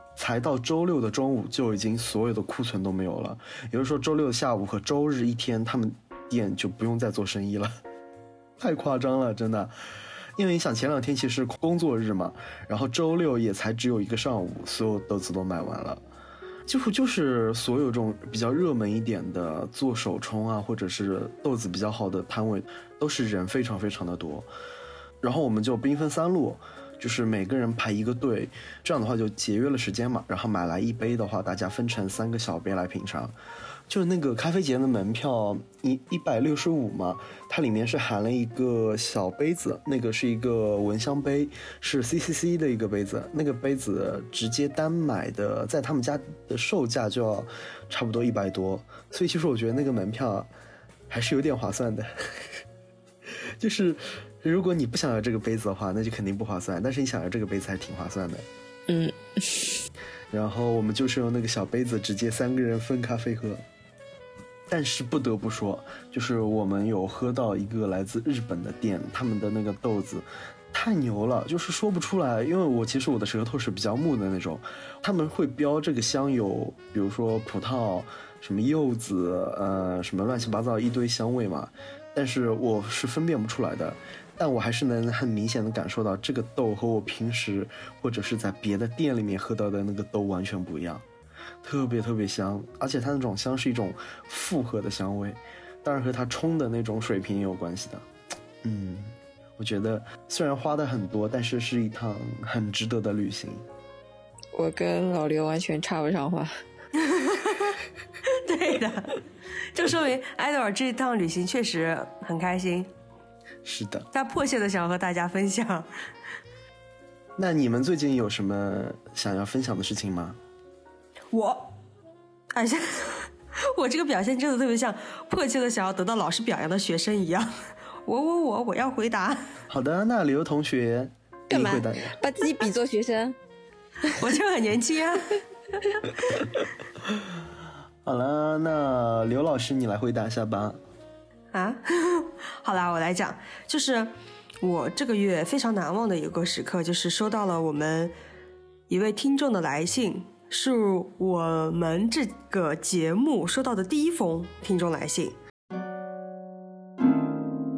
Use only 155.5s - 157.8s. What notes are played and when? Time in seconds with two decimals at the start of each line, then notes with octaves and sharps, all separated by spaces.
155.70 F#3 D5
156.98 D#3 A3 C4 C#4 E4 F4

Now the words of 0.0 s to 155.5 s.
才到周六的中午就已经所有的库存都没有了。也就是说，周六下午和周日一天，他们店就不用再做生意了，太夸张了，真的。因为你想前两天其实工作日嘛，然后周六也才只有一个上午，所有豆子都卖完了，几乎就是所有这种比较热门一点的做手冲啊，或者是豆子比较好的摊位，都是人非常非常的多。然后我们就兵分三路，就是每个人排一个队，这样的话就节约了时间嘛。然后买来一杯的话，大家分成三个小杯来品尝。就是那个咖啡节的门票一一百六十五嘛，它里面是含了一个小杯子，那个是一个蚊香杯，是 CCC 的一个杯子，那个杯子直接单买的，在他们家的售价就要 差不多一百多，所以其实我觉得那个门票还是有点划算的。就是如果你不想要这个杯子的话，那就肯定不划算；但是你想要这个杯子还挺划算的。嗯，然后我们就是用那个小杯子，直接三个人分咖啡喝。但是不得不说，就是我们有喝到一个来自日本的店，他们的那个豆子太牛了，就是说不出来。因为我其实我的舌头是比较木的那种，他们会标这个香有，比如说葡萄、什么柚子，呃，什么乱七八糟一堆香味嘛。但是我是分辨不出来的，但我还是能很明显的感受到这个豆和我平时或者是在别的店里面喝到的那个豆完全不一样。特别特别香，而且它那种香是一种复合的香味，当然和它冲的那种水平也有关系的。嗯，我觉得虽然花的很多，但是是一趟很值得的旅行。我跟老刘完全插不上话。对的，就说明艾德尔这一趟旅行确实很开心。是的，他迫切的想要和大家分享。那你们最近有什么想要分享的事情吗？我，哎呀，我这个表现真的特别像迫切的想要得到老师表扬的学生一样。我我我我要回答。好的，那刘同学，干嘛把自己比作学生？我就很年轻啊。好了，那刘老师你来回答一下吧。啊，好啦，我来讲，就是我这个月非常难忘的一个时刻，就是收到了我们一位听众的来信。是我们这个节目收到的第一封听众来信。